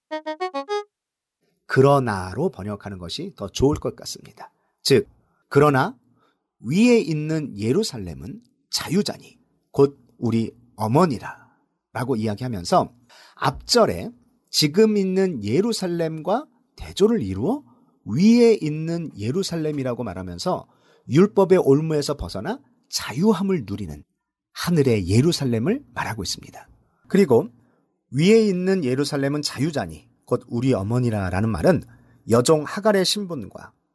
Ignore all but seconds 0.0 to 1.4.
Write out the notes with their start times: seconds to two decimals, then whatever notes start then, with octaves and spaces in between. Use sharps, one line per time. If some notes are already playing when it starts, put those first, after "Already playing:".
0.12 D#4
0.27 D#4
0.41 F#4
0.55 C#4
0.69 G#4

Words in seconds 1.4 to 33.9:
그러나로 번역하는 것이 더 좋을 것 같습니다. 즉, 그러나 위에 있는 예루살렘은 자유자니 곧 우리 어머니라 라고 이야기하면서 앞절에 지금 있는 예루살렘과 대조를 이루어 위에 있는 예루살렘이라고 말하면서 율법의 올무에서 벗어나 자유함을 누리는 하늘의 예루살렘을 말하고 있습니다. 그리고 위에 있는 예루살렘은 자유자니 곧 우리 어머니라라는 말은 여종 하갈의 신분과